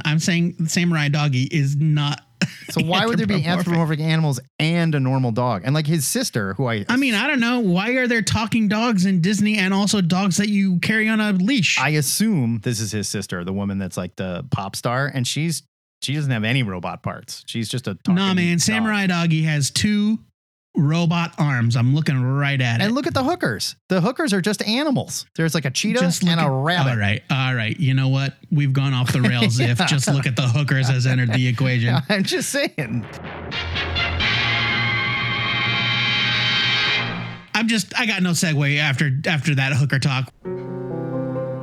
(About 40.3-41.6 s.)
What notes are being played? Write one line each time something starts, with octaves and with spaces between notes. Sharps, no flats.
C3 F#3
F#3
E3
C4
C4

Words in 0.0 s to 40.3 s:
I'm saying Samurai Doggy is not. So why would there be anthropomorphic animals and a normal dog? And like his sister, who I, I mean, I don't know. Why are there talking dogs in Disney and also dogs that you carry on a leash? I assume this is his sister, the woman that's like the pop star, and she's she doesn't have any robot parts. She's just a talking nah, man. dog. Samurai Doggy has two robot arms. I'm looking right at it. And look at the hookers. The hookers are just animals. There's like a cheetah Just and look a at- rabbit. All right. All right. You know what? We've gone off the rails if just look at the hookers has entered the equation. I'm just saying. I'm just I got no segue after after that hooker talk.